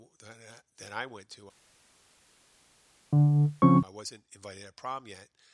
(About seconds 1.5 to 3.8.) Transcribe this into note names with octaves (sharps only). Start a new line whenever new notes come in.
D3
C#3 F3 C4 C#4 C#6